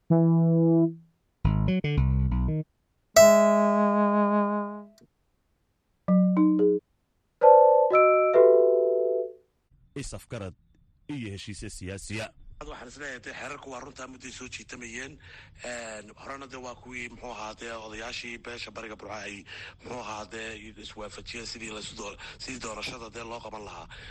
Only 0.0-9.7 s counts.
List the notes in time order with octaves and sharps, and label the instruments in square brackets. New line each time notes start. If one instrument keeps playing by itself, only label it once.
[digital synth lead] E3
[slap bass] G#1
F#3
D3
C2
B1
D#3
[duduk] G#3 [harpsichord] E5
[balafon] F#3
D#4
G#4
[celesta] B4 C5 D5 A5
F#4 D#5 E6 D7
F#4 G4 A4 B4 E5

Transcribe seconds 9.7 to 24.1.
isafgarad iyo heshiisya siyaasiya waxaan xeerarku waa runtaa mudday soo jiitamayeen? Horena de waa kuwii muxuu ahaa odayaashii beesha bariga burca ay muxuu ahaa iswaafajiyeen sidii sidii doorashada dee loo qaban lahaa.